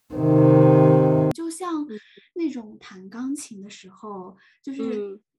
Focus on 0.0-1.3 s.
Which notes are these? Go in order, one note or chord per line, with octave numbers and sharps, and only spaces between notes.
C3 D#3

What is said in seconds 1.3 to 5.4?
就像那种弹钢琴的时候，就是